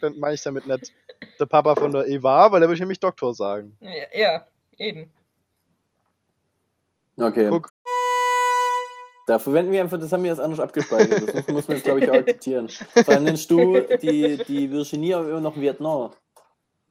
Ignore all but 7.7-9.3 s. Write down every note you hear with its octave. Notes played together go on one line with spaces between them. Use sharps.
B4